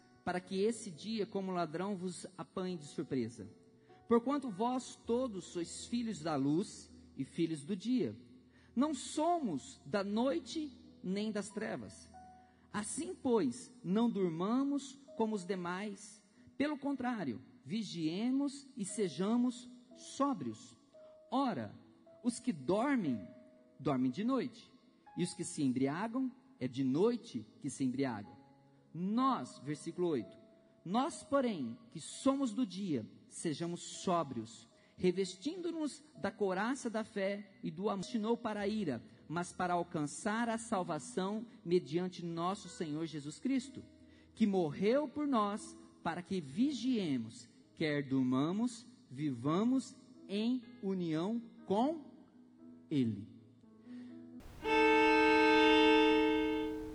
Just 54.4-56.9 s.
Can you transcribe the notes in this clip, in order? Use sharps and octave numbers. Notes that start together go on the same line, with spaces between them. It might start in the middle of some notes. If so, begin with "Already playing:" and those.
D#4 A4